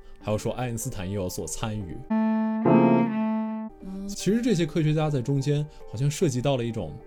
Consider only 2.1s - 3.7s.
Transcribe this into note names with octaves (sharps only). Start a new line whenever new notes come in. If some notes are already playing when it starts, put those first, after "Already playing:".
Already playing: A3
C#3 F3 A3 A#3 C4 E4
A3